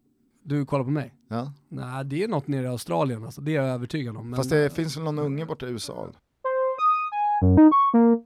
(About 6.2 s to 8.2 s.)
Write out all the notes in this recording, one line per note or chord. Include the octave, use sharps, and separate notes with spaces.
C5
D#6
G#5
F#2
D#4
C#6
A#3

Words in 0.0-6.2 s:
Du kollar på mig? Ja. Nej, det är något nere i Australien alltså, det är jag övertygad om. Men, Fast det finns väl någon unge borta i USA?